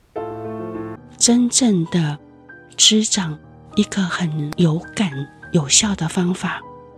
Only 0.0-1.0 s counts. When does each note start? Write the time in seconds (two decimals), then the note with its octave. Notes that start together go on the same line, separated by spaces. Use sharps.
0.16 A2 F4 A4
0.30 A2
0.44 A3
0.59 F3
0.75 A2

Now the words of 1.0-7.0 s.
真正的滋长，一个很有感有效的方法。